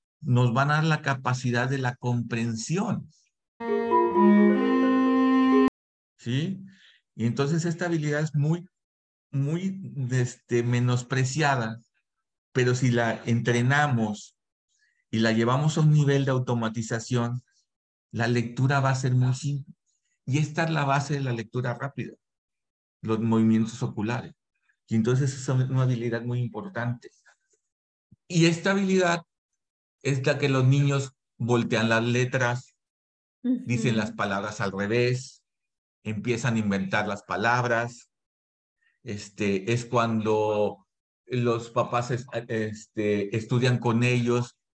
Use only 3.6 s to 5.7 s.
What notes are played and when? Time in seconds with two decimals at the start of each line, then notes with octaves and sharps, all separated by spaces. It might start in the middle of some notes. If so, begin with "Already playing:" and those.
Already playing: A#3
3.68 G#4
3.91 F4
4.14 G#3 F4
4.37 G#4
4.50 C5
4.60 C4 A#4
4.83 C5
5.06 A#4
5.52 G#4